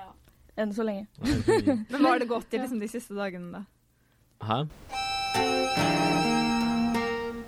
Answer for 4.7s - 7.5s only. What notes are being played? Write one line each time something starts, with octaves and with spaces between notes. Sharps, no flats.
G5 E6
C4 F#4 A4
D#2 D#3 F3 D4 E4 G#4
A#3
E2
A#3 A#4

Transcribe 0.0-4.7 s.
Enn så lenge. Men hva har det gått i liksom, de siste dagene, da? Hæ?